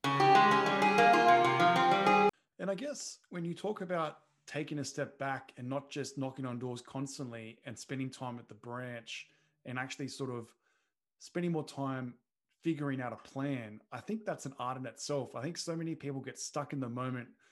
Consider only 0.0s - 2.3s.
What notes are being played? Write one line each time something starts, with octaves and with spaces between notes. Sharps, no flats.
C#3
G4
G#3
C#4
G3
G#4
A#3
F4
C3
C3
F3
C4
G3
G#4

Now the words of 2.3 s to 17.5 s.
And I guess when you talk about taking a step back and not just knocking on doors constantly and spending time at the branch and actually sort of spending more time figuring out a plan, I think that's an art in itself. I think so many people get stuck in the moment,